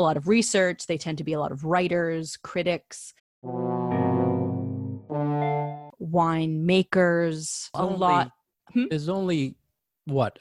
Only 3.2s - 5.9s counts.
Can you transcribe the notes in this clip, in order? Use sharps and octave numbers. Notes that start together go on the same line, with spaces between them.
B2 F3
G#2 C3 A#4
D3
F5